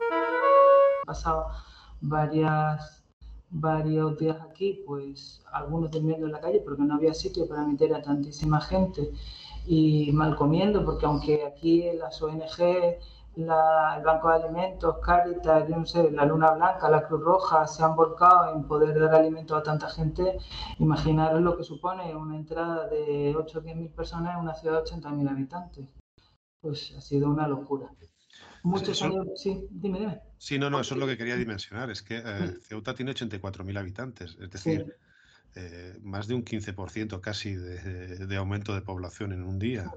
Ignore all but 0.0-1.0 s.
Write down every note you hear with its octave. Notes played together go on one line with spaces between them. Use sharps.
A#4
E4
A#4
B4
C#5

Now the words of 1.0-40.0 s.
pasado varias, varios días aquí, pues algunos durmiendo en la calle porque no había sitio para meter a tantísima gente y mal comiendo, porque aunque aquí las ONG el Banco de Alimentos, Caritas, yo no sé, la Luna Blanca, la Cruz Roja se han volcado en poder dar alimento a tanta gente, imaginaros lo que supone una entrada de 8 o 10 mil personas en una ciudad de 80 mil habitantes. Pues ha sido una locura. Muchos años, sí, dime, dime. Sí, no, no, eso es lo que quería dimensionar, es que eh, Ceuta tiene 84 mil habitantes, es decir... Eh, más de un 15% casi de, aumento de población en un día.